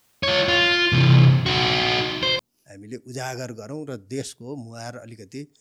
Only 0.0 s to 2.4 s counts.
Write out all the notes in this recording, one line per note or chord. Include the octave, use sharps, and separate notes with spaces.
F4 C#5
F4
C3 E3
D#4 F#4
C5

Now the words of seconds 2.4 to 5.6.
हामीले उजागर गरौँ र देशको मुहार अलिकति